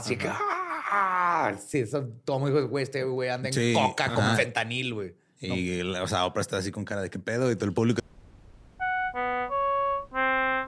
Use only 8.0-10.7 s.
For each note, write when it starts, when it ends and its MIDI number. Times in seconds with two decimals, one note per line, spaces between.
8.81 9.08 78
9.15 9.45 59
9.50 9.98 73
10.14 10.61 60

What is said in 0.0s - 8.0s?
Así que. ¡ah! Sí, eso, todo el mundo dijo, güey, este güey anda en Sí, coca con ajá. fentanil, güey. Y, o sea, Oprah está así con cara de qué pedo y todo el público